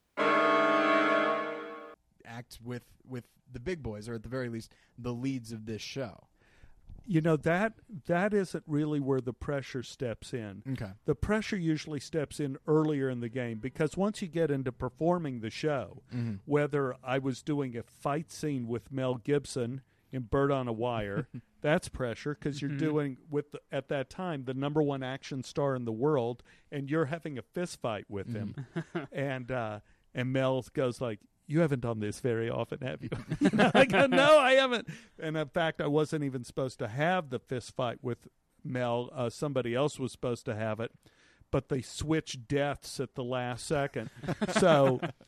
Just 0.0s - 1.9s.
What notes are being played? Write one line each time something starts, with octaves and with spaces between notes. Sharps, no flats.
D#3 G#3 A3 B3 D4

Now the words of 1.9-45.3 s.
act with with the big boys or at the very least the leads of this show. You know that that isn't really where the pressure steps in. Okay. The pressure usually steps in earlier in the game because once you get into performing the show, Mm-hmm. whether I was doing a fight scene with Mel Gibson in Bird on a Wire, that's pressure because you're doing with the, at that time the number one action star in the world, and you're having a fist fight with him, and uh, and Mel goes like. You haven't done this very often, have you? I go, no, I haven't. And in fact, I wasn't even supposed to have the fist fight with Mel. Uh, somebody else was supposed to have it, but they switched deaths at the last second. so,